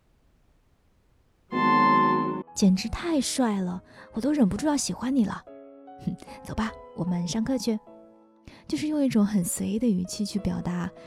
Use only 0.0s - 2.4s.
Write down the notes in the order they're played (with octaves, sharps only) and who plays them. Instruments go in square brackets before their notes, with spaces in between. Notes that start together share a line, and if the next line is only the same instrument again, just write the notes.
[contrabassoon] G#1 [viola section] F#3 [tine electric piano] G#3 B3 [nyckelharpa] A5 C6